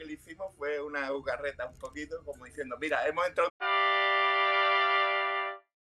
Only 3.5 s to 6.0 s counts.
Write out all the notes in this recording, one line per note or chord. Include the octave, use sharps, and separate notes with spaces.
D4 E4 G4 D5 F5